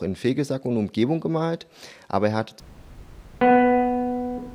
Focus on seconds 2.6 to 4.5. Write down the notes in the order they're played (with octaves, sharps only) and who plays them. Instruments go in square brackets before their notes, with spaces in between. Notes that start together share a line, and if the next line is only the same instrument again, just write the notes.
[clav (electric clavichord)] B3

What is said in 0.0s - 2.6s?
in Fegesack und Umgebung gemalt. Aber er hat